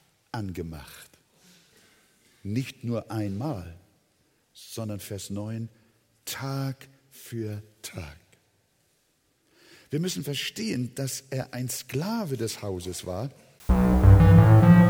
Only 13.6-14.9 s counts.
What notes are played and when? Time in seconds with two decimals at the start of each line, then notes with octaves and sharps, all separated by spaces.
13.69 B1
14.03 G2
14.20 E3
14.38 A2
14.62 F3